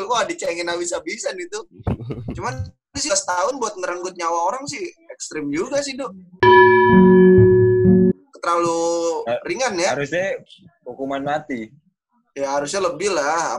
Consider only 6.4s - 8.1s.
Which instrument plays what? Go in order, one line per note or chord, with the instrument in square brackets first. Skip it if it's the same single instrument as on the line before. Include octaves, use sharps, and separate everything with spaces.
[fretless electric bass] A2 [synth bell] F#4
[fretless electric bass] F#3 A#3
A2
F#3 A#3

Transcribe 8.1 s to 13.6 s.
Terlalu Eh, ringan ya. Harusnya hukuman mati. ya harusnya lebih lah.